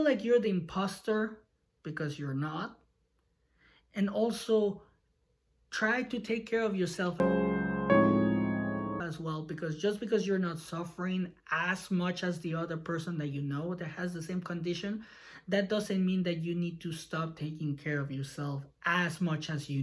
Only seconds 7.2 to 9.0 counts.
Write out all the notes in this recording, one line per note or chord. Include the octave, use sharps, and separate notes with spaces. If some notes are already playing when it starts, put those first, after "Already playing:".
Already playing: C#2 C#3 F#3 C5
A2 F3 G#3 C4 D#4 C#5